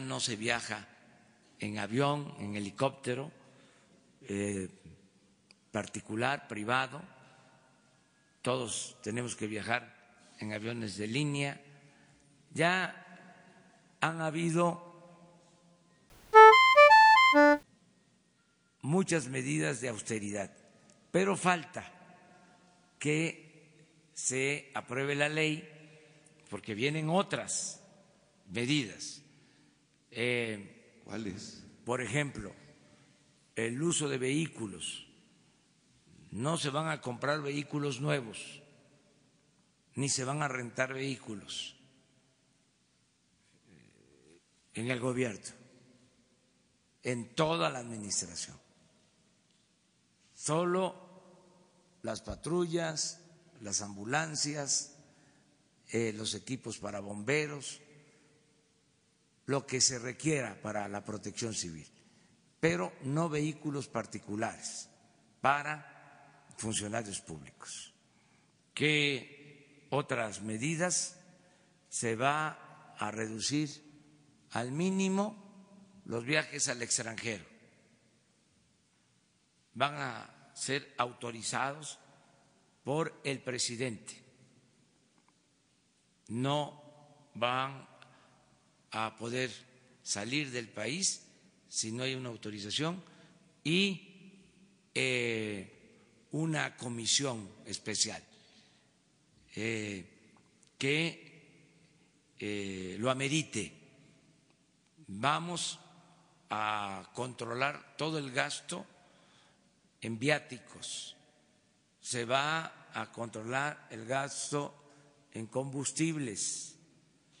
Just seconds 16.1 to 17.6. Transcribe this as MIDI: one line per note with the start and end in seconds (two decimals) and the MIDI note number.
16.34 16.50 69
16.52 16.73 84
16.76 16.87 74
16.90 17.14 81
17.16 17.32 84
17.34 17.53 62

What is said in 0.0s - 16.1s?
no se viaja en avión, en helicóptero eh, particular, privado, todos tenemos que viajar en aviones de línea, ya han habido